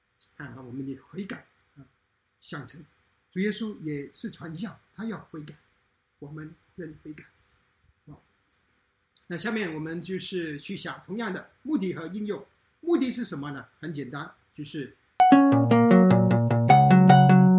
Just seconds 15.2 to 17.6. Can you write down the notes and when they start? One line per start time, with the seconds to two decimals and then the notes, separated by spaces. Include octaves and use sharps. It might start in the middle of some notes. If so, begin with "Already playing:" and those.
Already playing: F#5
15.32 C#4
15.52 A#2
15.71 A#3
15.91 F#3
16.10 A#2
16.31 A#2
16.51 A#2
16.70 C#2 F#5
16.91 F#3
17.09 C#3 F#5
17.29 F#3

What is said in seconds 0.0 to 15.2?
啊我们的悔改相称。主耶稣也是传教，他要悔改，我们认悔改。好，那下面我们就是去想同样的目的和应用。目的是什么呢？很简单，就是